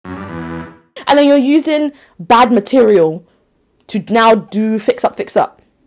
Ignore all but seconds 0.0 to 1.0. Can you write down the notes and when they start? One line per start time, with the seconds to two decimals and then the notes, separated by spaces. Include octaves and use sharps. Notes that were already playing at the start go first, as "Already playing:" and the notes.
0.05 F#2
0.17 G2
0.28 E2